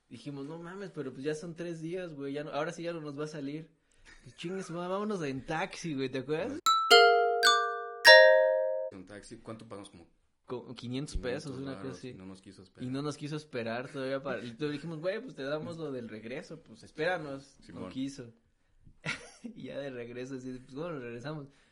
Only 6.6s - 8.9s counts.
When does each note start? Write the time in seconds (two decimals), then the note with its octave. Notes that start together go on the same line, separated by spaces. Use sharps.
6.66 E6
6.91 G#4 A#4 F5 F6 G7
7.43 D6 F#6 G6
8.05 C5 D#5 A#5 G6 G#6 A#6